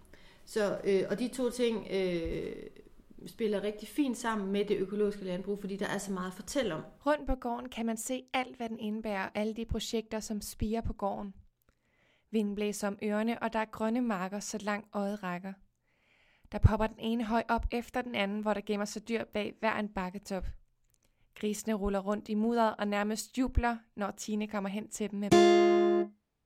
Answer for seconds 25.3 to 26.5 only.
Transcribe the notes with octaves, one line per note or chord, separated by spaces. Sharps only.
G#3 F4